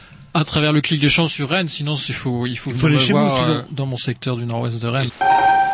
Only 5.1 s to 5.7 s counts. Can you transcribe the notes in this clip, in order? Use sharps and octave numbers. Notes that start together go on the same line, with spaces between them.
G5
A#5
G5